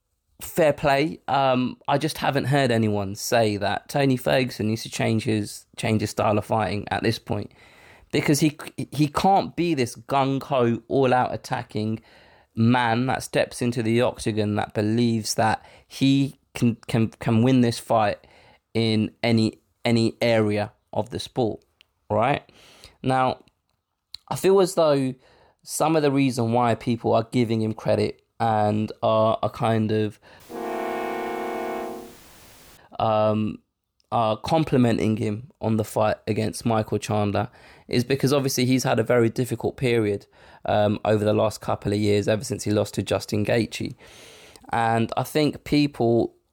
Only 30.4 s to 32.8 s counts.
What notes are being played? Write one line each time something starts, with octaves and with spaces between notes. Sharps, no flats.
E3 A3 A#3 C4 F#4